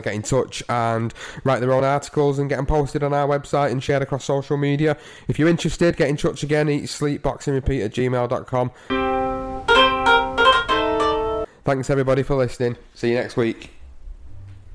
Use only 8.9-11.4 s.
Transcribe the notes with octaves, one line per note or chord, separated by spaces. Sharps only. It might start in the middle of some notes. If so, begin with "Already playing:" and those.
Already playing: C4 G4
A#4
C4 G4 C5
A#4
A#4
C5
A#4
A3 D#4 A4 C5
D5